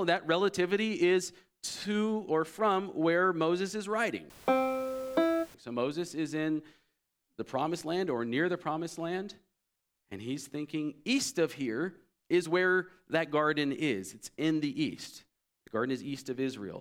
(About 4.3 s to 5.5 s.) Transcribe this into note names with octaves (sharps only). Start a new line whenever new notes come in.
C4
E4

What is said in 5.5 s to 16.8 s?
So Moses is in the promised land or near the promised land, and he's thinking east of here is where that garden is. It's in the east. The garden is east of Israel.